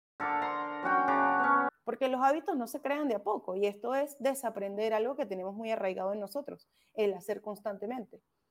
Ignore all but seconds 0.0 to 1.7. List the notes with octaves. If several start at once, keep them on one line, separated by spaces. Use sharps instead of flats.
D3 A4 A#4 D6
A#5 C6
F#3 C#4 F#4 G5
C#3 D4 A#5 D6
B3 C#4